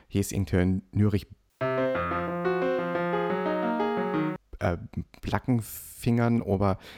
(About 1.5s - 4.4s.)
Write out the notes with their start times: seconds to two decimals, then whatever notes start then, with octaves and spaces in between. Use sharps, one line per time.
1.61 C3
1.78 C4
1.95 F2
2.11 F3
2.28 F3
2.45 F#4
2.62 C4
2.78 F3
2.95 F3
3.13 G#4
3.30 F#3
3.46 D#4
3.63 A#3
3.80 G#4
3.97 F#3
4.14 D#3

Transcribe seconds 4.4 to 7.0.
äh, Plackenfingern, aber